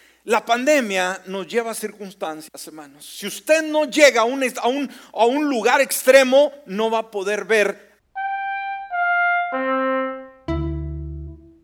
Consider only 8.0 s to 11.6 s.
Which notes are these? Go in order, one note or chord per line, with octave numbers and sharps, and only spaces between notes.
G5
F5
C4
D2 E4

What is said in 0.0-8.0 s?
La pandemia nos lleva a circunstancias, hermanos. Si usted no llega a un, a, un, lugar extremo, no va a poder ver